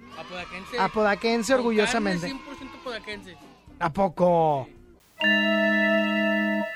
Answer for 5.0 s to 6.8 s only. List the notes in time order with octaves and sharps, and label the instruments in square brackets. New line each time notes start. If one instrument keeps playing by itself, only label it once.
[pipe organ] G#3 D#4 [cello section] E5 [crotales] A6 F7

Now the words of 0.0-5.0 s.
Apodaquense. Apodaquense orgullosamente. carne 100% apodaquense. ¿A poco?